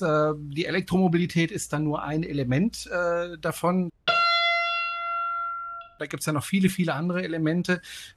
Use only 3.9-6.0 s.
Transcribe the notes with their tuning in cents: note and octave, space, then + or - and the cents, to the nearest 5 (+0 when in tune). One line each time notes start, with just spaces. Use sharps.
F5 -35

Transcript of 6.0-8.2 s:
Da gibt es ja noch viele, viele andere Elemente.